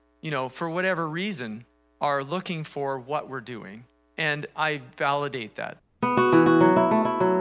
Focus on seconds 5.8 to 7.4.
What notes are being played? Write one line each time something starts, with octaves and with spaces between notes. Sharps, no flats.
B3
F#4
E3
F#4
F#3
E4
A3
E4
F#3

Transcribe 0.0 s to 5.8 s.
you know, for whatever reason, are looking for what we're doing and I validate that.